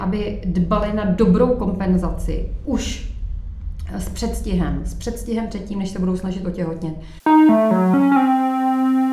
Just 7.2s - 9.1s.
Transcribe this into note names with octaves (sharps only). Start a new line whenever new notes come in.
D#4
A3
F#3
C#4
C#4
C4